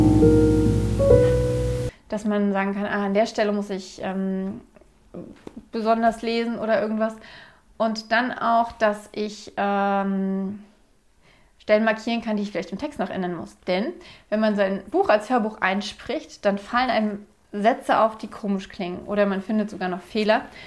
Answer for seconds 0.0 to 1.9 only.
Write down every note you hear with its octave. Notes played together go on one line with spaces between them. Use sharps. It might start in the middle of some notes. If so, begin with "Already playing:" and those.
Already playing: A#1 G#2 D#3
A#1 A#4
G#2 D#3
C#5
B1 B4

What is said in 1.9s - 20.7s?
dass man sagen kann, ah, an der Stelle muss ich ähm, besonders lesen oder irgendwas. Und dann auch, dass ich ähm, Stellen markieren kann, die ich vielleicht im Text noch ändern muss. Denn wenn man sein Buch als Hörbuch einspricht, dann fallen einem Sätze auf, die komisch klingen. Oder man findet sogar noch Fehler.